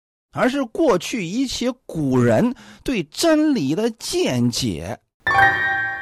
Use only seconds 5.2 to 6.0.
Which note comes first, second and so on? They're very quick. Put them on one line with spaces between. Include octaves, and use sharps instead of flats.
A6 C#6 G5 G6 A#6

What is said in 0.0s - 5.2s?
而是过去一些古人对真理的见解。